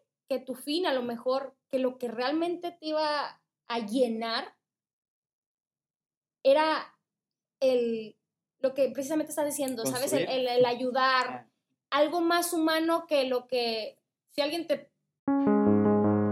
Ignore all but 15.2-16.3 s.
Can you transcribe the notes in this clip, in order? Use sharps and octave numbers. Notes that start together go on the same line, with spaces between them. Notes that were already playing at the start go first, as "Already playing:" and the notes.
C#4
G#3
G#2
G#3
G#2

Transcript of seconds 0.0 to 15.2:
que tu fin, a lo mejor, que lo que realmente te iba a llenar era el, lo que precisamente estás diciendo, ¿sabes? El, ayudar, ah. algo más humano que lo que, si alguien te